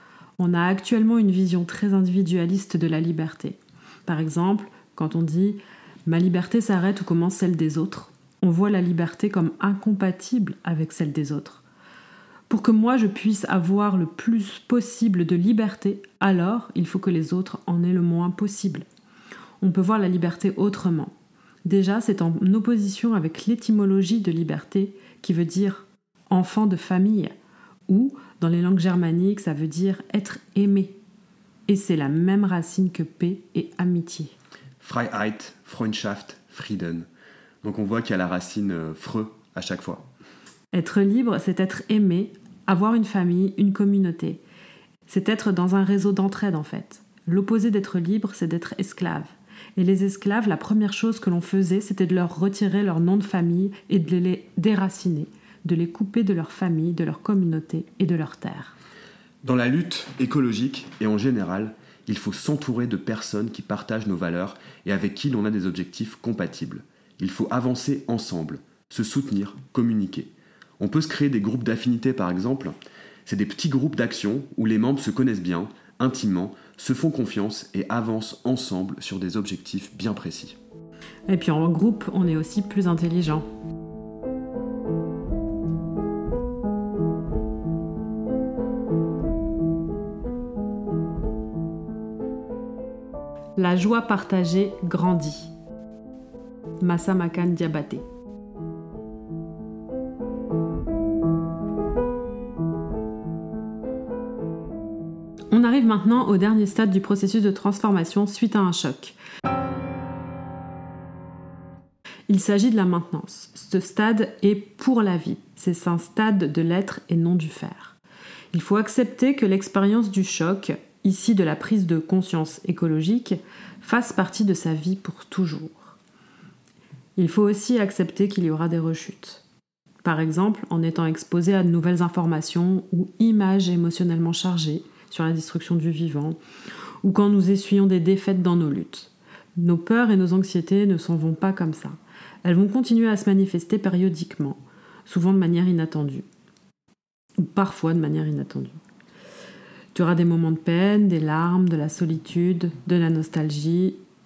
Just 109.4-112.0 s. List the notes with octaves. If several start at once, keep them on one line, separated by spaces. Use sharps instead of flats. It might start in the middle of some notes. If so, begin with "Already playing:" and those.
E1 F#2 C4 C#4 G5 E6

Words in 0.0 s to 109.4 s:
On a actuellement une vision très individualiste de la liberté. Par exemple, quand on dit ma liberté s'arrête ou commence celle des autres, on voit la liberté comme incompatible avec celle des autres. Pour que moi je puisse avoir le plus possible de liberté, alors il faut que les autres en aient le moins possible on peut voir la liberté autrement. Déjà, c'est en opposition avec l'étymologie de liberté qui veut dire enfant de famille, ou dans les langues germaniques, ça veut dire être aimé. Et c'est la même racine que paix et amitié. Freiheit, Freundschaft, Frieden. Donc on voit qu'il y a la racine euh, freux à chaque fois. Être libre, c'est être aimé, avoir une famille, une communauté. C'est être dans un réseau d'entraide en fait. L'opposé d'être libre, c'est d'être esclave. Et les esclaves, la première chose que l'on faisait, c'était de leur retirer leur nom de famille et de les déraciner, de les couper de leur famille, de leur communauté et de leur terre. Dans la lutte écologique et en général, il faut s'entourer de personnes qui partagent nos valeurs et avec qui l'on a des objectifs compatibles. Il faut avancer ensemble, se soutenir, communiquer. On peut se créer des groupes d'affinité par exemple. C'est des petits groupes d'action où les membres se connaissent bien, intimement, se font confiance et avancent ensemble sur des objectifs bien précis. Et puis en groupe, on est aussi plus intelligent. La joie partagée grandit. Massamakan Diabaté. On arrive maintenant au dernier stade du processus de transformation suite à un choc.